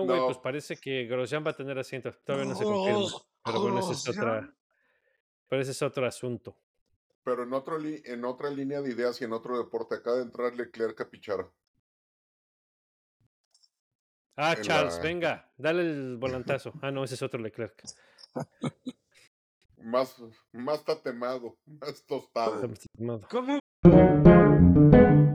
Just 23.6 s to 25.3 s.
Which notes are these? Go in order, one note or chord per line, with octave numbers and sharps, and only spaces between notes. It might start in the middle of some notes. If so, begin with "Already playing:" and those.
F3
D#2 D#3 F#3
D3
D#2 F3 G#3
D3
F2
D3
F2 G#3 B3
D3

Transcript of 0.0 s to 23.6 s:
güey, No. pues parece que Grosjean va a tener asiento. Todavía no se confirma. Pero bueno, ese es otra. Pero ese es otro asunto. Pero en, otro en otra línea de ideas y en otro deporte, acaba de entrar Leclerc a pichar. Ah, En Charles, la- venga, dale el volantazo. Ah, no, ese es otro Leclerc. Más, más tatemado, más tostado. ¿Cómo